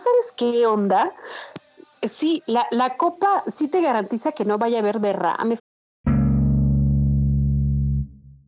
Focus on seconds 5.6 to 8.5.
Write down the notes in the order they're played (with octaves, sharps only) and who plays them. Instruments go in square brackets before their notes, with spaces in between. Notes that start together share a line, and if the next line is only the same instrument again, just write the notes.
[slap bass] C#2 A#3